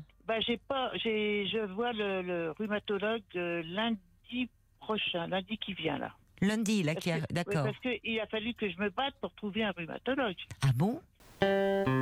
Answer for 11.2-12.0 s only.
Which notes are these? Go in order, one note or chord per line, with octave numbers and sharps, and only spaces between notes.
G3
C3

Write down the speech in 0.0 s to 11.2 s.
Bah, j'ai pas, j'ai, je vois le, rhumatologue euh, lundi prochain, lundi qui vient là. Lundi, là, qui a... d'accord. parce qu'il a fallu que je me batte pour trouver un rhumatologue. Ah bon?